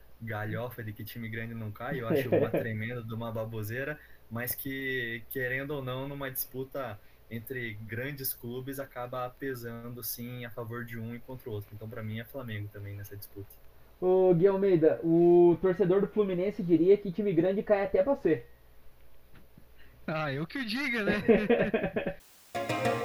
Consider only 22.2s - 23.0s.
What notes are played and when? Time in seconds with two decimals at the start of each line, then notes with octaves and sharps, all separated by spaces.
22.55 C#4 F4
22.69 C4 D#4
22.85 A#3 C#4